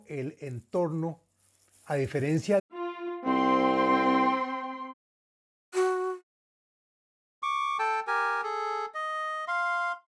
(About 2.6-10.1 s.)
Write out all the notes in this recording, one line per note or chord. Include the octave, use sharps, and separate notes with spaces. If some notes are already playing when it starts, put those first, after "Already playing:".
F4
C2 C4 G5 C6
F#4
C#6 D6
A4 G5 A5
G4 A#4 G#5
G#4 A4
D#5
F5 C6